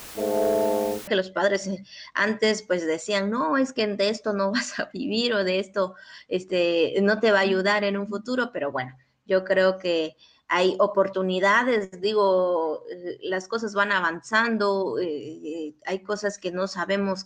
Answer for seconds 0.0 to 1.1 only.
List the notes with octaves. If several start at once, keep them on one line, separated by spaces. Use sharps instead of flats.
G#2 A3